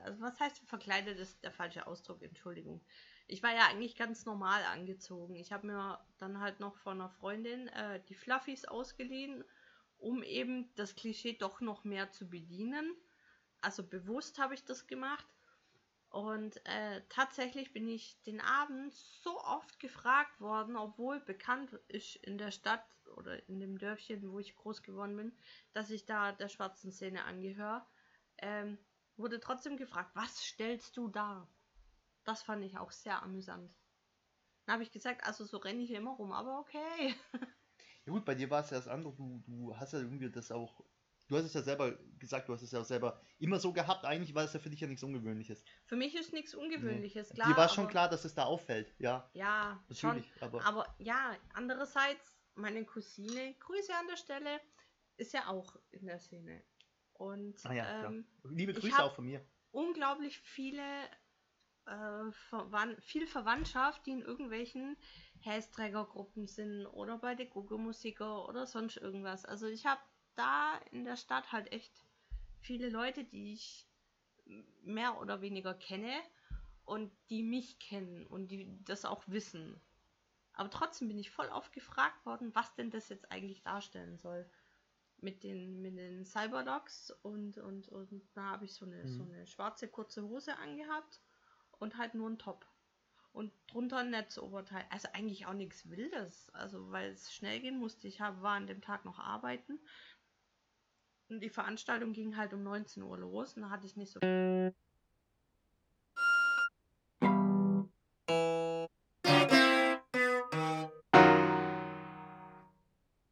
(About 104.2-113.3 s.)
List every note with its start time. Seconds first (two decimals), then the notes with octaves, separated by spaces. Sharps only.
104.23 F#3
106.18 F6
107.22 E2 B2 G3 F5 B5
108.29 E3
109.24 C#3 F#3 F4
109.49 A#3 C4 E4
110.14 B3
110.52 D#3
111.14 F#2 D#3 F#3 F4 F#4